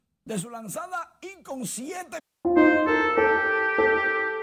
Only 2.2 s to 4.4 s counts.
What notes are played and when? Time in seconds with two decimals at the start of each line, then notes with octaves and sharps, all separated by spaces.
2.45 F4
2.56 D#4 C5
2.87 A4 A#4
3.17 G4 A4
3.78 A4